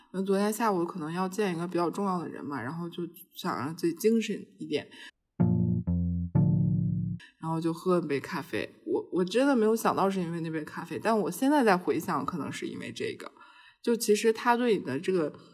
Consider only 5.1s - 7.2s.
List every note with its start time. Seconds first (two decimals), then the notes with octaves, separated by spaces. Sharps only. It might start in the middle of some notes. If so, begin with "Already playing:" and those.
5.40 F#2 A#2 F3
5.87 F2
6.35 C2 A2 D3 F3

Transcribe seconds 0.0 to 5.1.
因为昨天下午可能要见一个比较重要的人嘛，然后就想让自己精神一点，